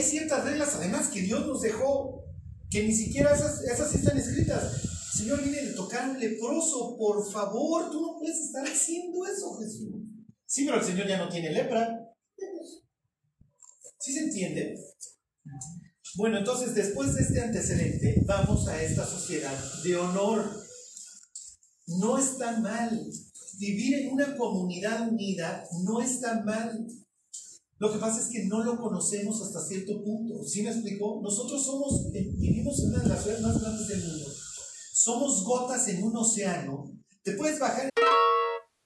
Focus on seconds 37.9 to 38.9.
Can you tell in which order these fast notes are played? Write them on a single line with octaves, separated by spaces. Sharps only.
A#4 E5 C5 C#5